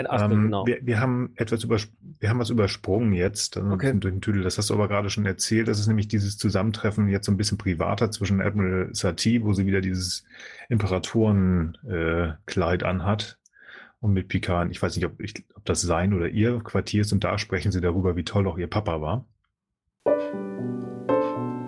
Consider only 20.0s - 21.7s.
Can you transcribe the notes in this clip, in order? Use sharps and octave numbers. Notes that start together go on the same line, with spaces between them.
D4 B4 D5
G3
B2
B3
D4 A4 C5
B2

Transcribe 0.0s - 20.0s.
Ein Achtel, ähm, genau. Wir, wir haben etwas über, wir haben was übersprungen jetzt, also okay. durch den Tüdel. Das hast du aber gerade schon erzählt. Das ist nämlich dieses Zusammentreffen jetzt so ein bisschen privater zwischen Admiral Satie, wo sie wieder dieses Imperatorenkleid äh, anhat. Und mit Picard, ich weiß nicht, ob, ich, ob das sein oder ihr Quartier ist, und da sprechen sie darüber, wie toll auch ihr Papa war.